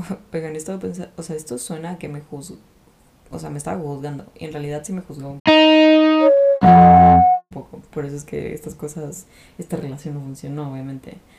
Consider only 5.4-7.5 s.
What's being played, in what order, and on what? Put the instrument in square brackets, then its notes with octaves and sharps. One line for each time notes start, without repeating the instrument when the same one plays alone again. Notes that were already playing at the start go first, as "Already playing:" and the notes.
[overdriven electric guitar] D#4
[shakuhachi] C#5
[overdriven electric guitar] B1 F2 [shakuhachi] F#5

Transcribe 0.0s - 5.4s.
Oigan, esto, o sea, esto suena a que me juzgo, o sea, me estaba juzgando. Y en realidad sí me juzgó un